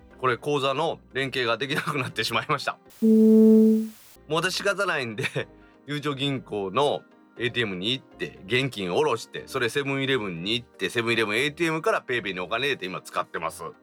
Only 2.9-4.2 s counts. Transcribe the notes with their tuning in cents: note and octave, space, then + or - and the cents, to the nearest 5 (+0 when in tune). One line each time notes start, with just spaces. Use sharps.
A3 -5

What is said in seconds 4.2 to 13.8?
もう私仕方ないんでゆうちょ銀行の ATM に行って現金下ろしてそれセブンイレブンに行ってセブンイレブン ATM から PayPay にお金入れて今使ってます。